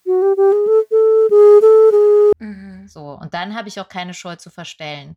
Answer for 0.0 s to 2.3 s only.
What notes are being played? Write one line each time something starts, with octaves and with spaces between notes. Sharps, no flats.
F#4
G4
G4
G#4
A4
A4
G#4
A4
G#4